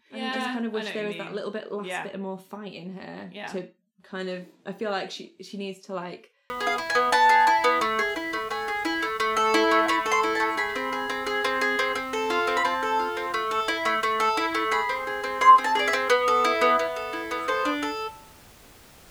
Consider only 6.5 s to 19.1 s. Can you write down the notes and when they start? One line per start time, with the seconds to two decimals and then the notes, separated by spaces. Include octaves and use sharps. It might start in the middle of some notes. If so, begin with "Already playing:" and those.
Already playing: B3
6.61 G#4
6.67 F5
6.78 E4
6.90 G#5
6.95 B3
7.12 B3 A5
7.29 G#4
7.47 E4
7.64 B3
7.81 A3
7.99 G#4
8.16 E4
8.33 A3
8.50 A3 G#5
8.68 G#4
8.85 E4
9.02 A3
9.20 A3
9.37 A4
9.54 E4
9.71 A3
9.88 A3 B5
10.06 A4
10.12 C6
10.23 E4
10.35 A5
10.40 A3
10.57 G#4 B5
10.76 C4
10.93 G#4
11.10 C4
11.27 G#4
11.44 C4
11.61 G#4
11.79 C4
11.95 C4
12.13 A4
12.30 F4
12.47 C4
12.57 B5
12.65 C4 A5
12.83 A4
13.00 F4
13.17 C4
13.34 A3
13.51 A4
13.68 E4
13.85 A3
14.03 A3
14.20 A4
14.37 E4
14.55 A3
14.72 G#4 B5
14.89 C4
15.07 G#4
15.24 C4
15.41 G#4 C6
15.58 C4
15.64 A5
15.75 G#4 D5
15.88 E5
15.93 C4
16.10 B3
16.28 A4
16.45 E4
16.61 B3
16.79 B3
16.96 A4
17.13 E4
17.31 B3
17.48 A4 C5
17.65 D4
17.82 A4